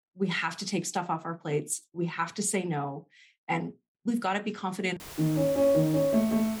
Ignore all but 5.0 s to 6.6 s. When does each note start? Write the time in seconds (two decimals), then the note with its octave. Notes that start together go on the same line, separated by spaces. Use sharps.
5.18 D#3
5.36 C#4
5.55 C#4
5.74 D#3
5.93 C#4
6.12 A3
6.31 A3